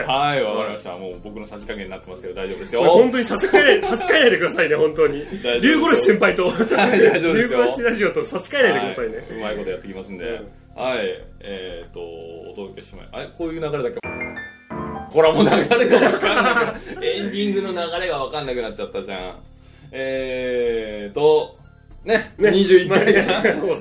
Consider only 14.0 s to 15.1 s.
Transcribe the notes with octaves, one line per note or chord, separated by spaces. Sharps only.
E1 E2 B2 B3 D7
C7
A6
E1 D2 D3 F3 B5
C6
B5
G5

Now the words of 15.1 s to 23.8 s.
ほらもう流れが分かんなくな エンディングの流れが分かんなくなっちゃったじゃん。えーと ねね21回がまあそう。